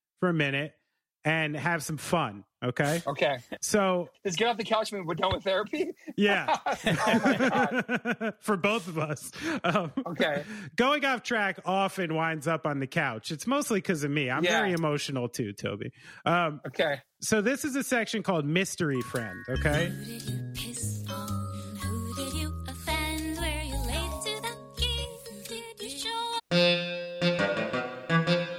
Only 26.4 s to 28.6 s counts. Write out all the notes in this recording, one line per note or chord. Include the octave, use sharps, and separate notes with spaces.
F3
F3
G2
A2
B2
E3
F3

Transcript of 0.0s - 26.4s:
for a minute and have some fun. Okay. Okay, So let's get off the couch. and We're done with therapy. yeah, oh my god. for both of us. Um, Okay. Going off track often winds up on the couch. It's mostly because of me. I'm Yeah. very emotional too, Toby. Um, Okay. so this is a section called Mystery Friend. Okay.